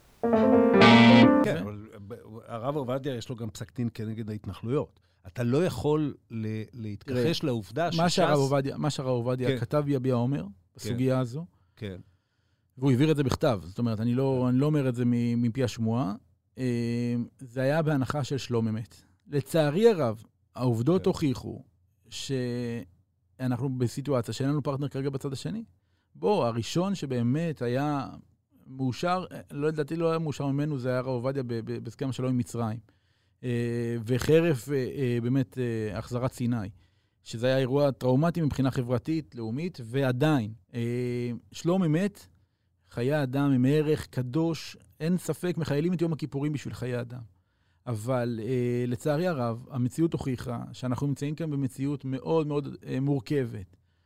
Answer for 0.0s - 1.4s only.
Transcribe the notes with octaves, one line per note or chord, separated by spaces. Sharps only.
A#3
A3
C4
A#3
G3
A#2 A3
A3
C4
D4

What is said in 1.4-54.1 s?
כן, אבל הרב עובדיה יש לו גם פסק דין כנגד ההתנחלויות. אתה לא יכול להתכחש לעובדה שש"ס... עובדיה, מה שהרב עובדיה כן. כתב יביע אומר בסוגיה הזו, כן, והוא העביר את זה בכתב, זאת אומרת, אני לא, אני לא אומר את זה מפי השמועה, אה, זה היה בהנחה של שלום אמת. לצערי הרב, העובדות כן. הוכיחו שאנחנו בסיטואציה שאין לנו פרטנר כרגע בצד השני. בוא, הראשון שבאמת היה מאושר, אה, לא לדעתי לא היה מאושר ממנו, זה היה הרב עובדיה בהסכם השלום עם מצרים. אה, וחרף באמת החזרת סיני, שזה היה אירוע טראומטי מבחינה חברתית, לאומית, ועדיין, שלום אמת, חיי אדם הם ערך קדוש, אין ספק, מחיילים את יום הכיפורים בשביל חיי אדם. אבל אה, לצערי הרב, המציאות הוכיחה שאנחנו נמצאים כאן במציאות מאוד מאוד אה, מורכבת,